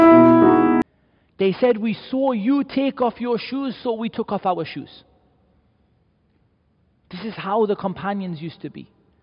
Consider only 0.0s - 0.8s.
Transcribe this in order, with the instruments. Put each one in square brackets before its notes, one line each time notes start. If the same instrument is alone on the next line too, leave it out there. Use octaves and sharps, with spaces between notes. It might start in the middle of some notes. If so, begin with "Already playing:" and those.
Already playing: [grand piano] E4
[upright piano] B2
G#3 D#4 F#4